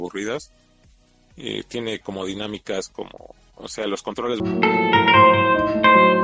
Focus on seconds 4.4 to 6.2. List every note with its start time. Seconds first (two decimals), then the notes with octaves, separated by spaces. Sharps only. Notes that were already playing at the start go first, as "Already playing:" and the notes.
Already playing: A2 F#3
4.53 A#3
4.63 A4
4.74 F3
4.93 A2 A#4
5.08 A#4
5.14 A2 C5
5.34 A2 C5
5.54 D#4
5.75 A3
5.84 C5
5.95 F#3